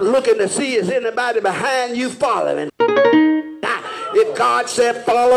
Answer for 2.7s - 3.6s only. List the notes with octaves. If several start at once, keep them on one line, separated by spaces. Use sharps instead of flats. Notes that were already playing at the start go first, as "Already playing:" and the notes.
A#4
G#4
C#5
A#4
D#4